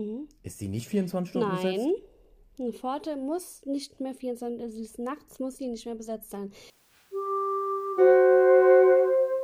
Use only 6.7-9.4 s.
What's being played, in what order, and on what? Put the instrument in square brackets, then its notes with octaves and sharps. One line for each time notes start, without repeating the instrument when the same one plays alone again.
[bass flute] G4
[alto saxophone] F#4 [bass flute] C5